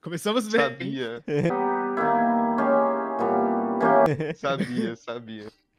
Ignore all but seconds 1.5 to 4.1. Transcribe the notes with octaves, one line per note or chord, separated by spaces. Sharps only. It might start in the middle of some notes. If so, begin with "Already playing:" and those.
Already playing: G3 B3 D#4 G4
D#3 A#3 E4
G#3 C#4 G4
A#2 G3 B3
E3 A#3 C#4 G4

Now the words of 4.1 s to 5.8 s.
sabia, sabia.